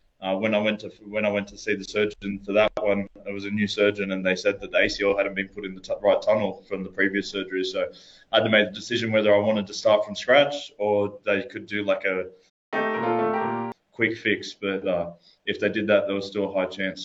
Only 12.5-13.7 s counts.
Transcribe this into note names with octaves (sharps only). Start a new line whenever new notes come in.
A3 D#4 G4
A#2 A#4
F4 A4
A3
G4 A#4
A#2